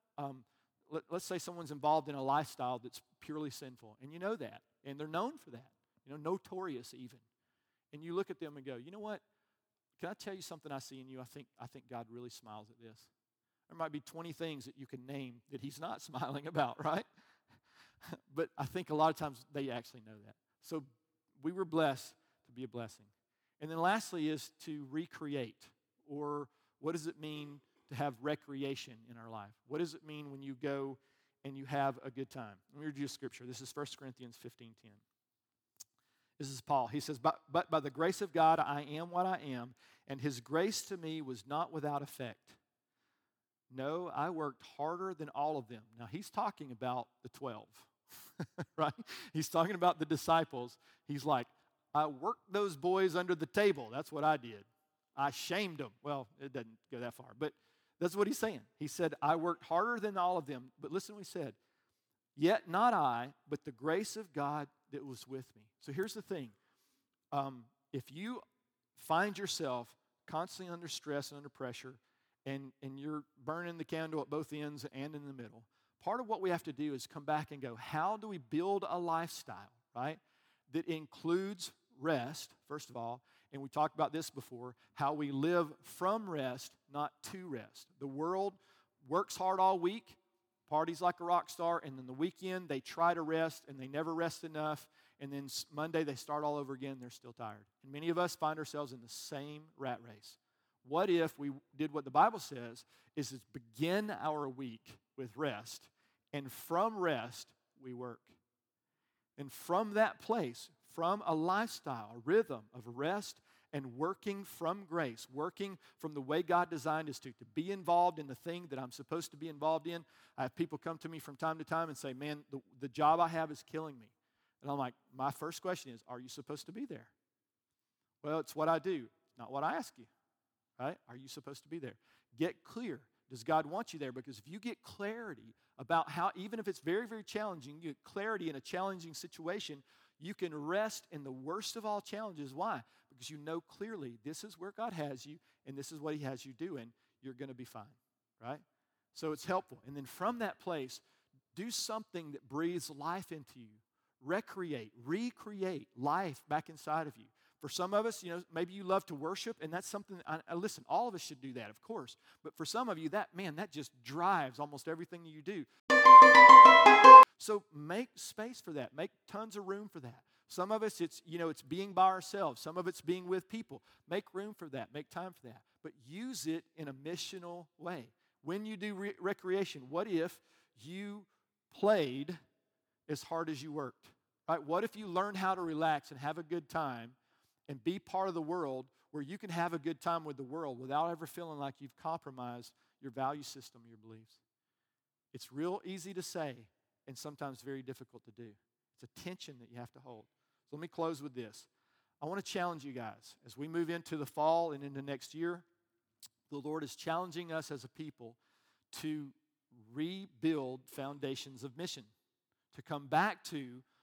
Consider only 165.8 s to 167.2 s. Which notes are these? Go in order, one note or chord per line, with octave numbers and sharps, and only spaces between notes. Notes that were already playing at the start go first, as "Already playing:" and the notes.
D5
C6
D5
B5
C6
E5
G#4
C5